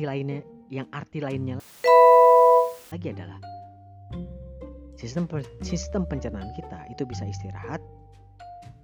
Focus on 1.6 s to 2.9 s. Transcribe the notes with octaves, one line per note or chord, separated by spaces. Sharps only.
B4 E5 B5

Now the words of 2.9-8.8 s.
lagi adalah sistem sistem pencernaan kita itu bisa istirahat